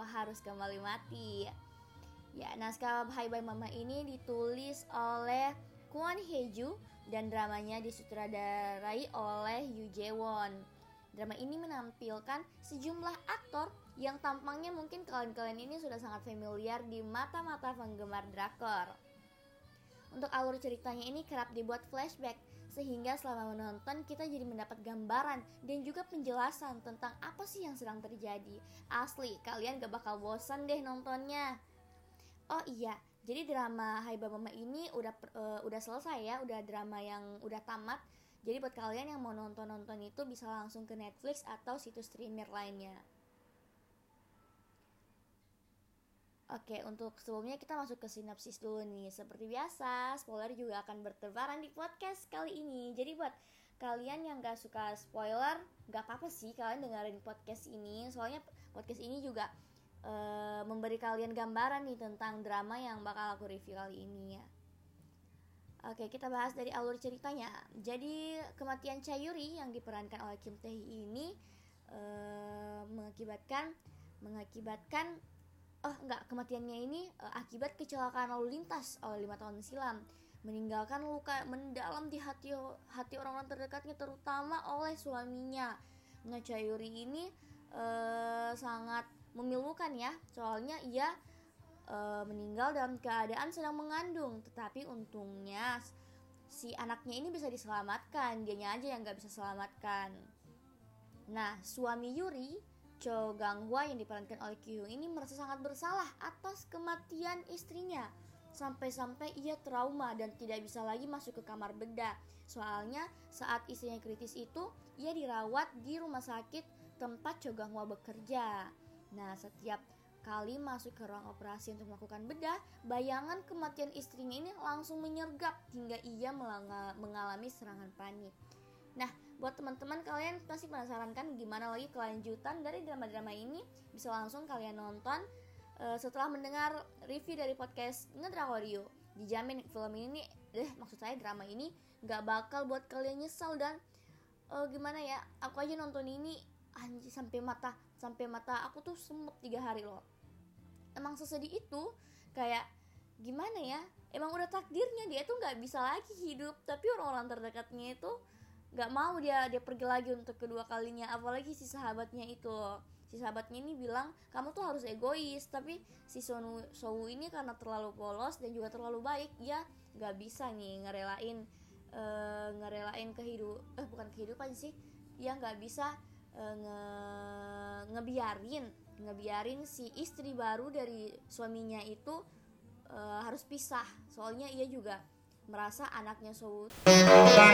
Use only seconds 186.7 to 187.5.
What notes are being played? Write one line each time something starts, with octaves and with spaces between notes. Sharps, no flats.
F#3
F#2
B3
G#3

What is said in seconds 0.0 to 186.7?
harus kembali mati? Ya, naskah Hai Bye Mama ini ditulis oleh Kwon Heju dan dramanya disutradarai oleh Yu Jae-won. Drama ini menampilkan sejumlah aktor yang tampangnya mungkin kalian-kalian ini sudah sangat familiar di mata-mata penggemar drakor. Untuk alur ceritanya ini kerap dibuat flashback sehingga selama menonton kita jadi mendapat gambaran dan juga penjelasan tentang apa sih yang sedang terjadi. Asli, kalian gak bakal bosan deh nontonnya. Oh iya, jadi drama Hai Mama ini udah uh, udah selesai ya, udah drama yang udah tamat. Jadi buat kalian yang mau nonton-nonton itu bisa langsung ke Netflix atau situs streamer lainnya. Oke, untuk sebelumnya kita masuk ke sinopsis dulu nih. Seperti biasa, spoiler juga akan bertebaran di podcast kali ini. Jadi buat kalian yang gak suka spoiler, gak apa-apa sih kalian dengerin podcast ini. Soalnya podcast ini juga uh, memberi kalian gambaran nih tentang drama yang bakal aku review kali ini ya. Oke, kita bahas dari alur ceritanya. Jadi kematian Chayuri yang diperankan oleh Kim Tae Hee ini uh, mengakibatkan mengakibatkan oh enggak kematiannya ini uh, akibat kecelakaan lalu lintas oleh lima tahun silam meninggalkan luka mendalam di hati hati orang-orang terdekatnya terutama oleh suaminya. Nah Chayuri ini uh, sangat memilukan ya soalnya ia uh, meninggal dalam keadaan sedang mengandung tetapi untungnya si anaknya ini bisa diselamatkan dianya aja yang nggak bisa selamatkan. Nah suami Yuri Cho Gang Hwa yang diperankan oleh Kyung ini merasa sangat bersalah atas kematian istrinya. Sampai-sampai ia trauma dan tidak bisa lagi masuk ke kamar bedah. Soalnya saat istrinya kritis itu, ia dirawat di rumah sakit tempat Cho Gang Hwa bekerja. Nah, setiap kali masuk ke ruang operasi untuk melakukan bedah, bayangan kematian istrinya ini langsung menyergap hingga ia mengalami serangan panik. Nah, buat teman-teman kalian pasti penasaran kan gimana lagi kelanjutan dari drama-drama ini? Bisa langsung kalian nonton uh, setelah mendengar review dari podcast Ngedrakorio. Dijamin film ini, deh maksud saya drama ini nggak bakal buat kalian nyesal dan uh, gimana ya? Aku aja nonton ini anjir sampai mata sampai mata aku tuh semut tiga hari loh. Emang sesedih itu kayak gimana ya? Emang udah takdirnya dia tuh nggak bisa lagi hidup, tapi orang-orang terdekatnya itu nggak mau dia dia pergi lagi untuk kedua kalinya apalagi si sahabatnya itu si sahabatnya ini bilang kamu tuh harus egois tapi si Sonu Sowu ini karena terlalu polos dan juga terlalu baik ya nggak bisa nih ngerelain uh, ngerelain kehidup eh bukan kehidupan sih ya nggak bisa uh, nge ngebiarin ngebiarin si istri baru dari suaminya itu uh, harus pisah soalnya ia juga merasa anaknya Sowu